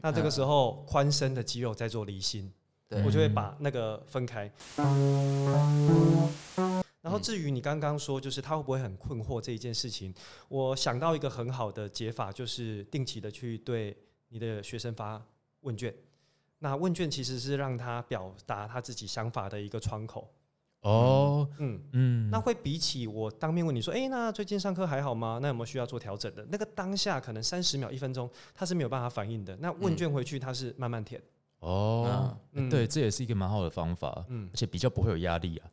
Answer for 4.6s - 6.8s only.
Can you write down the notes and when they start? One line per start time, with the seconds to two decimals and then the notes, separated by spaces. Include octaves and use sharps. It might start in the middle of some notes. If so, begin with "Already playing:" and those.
4.78 D3
4.84 C#3
5.46 C#3
5.53 D3
5.88 E3
6.58 F#3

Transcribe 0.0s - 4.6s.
那这个时候髋身的肌肉在做离心，对我就会把那个分开。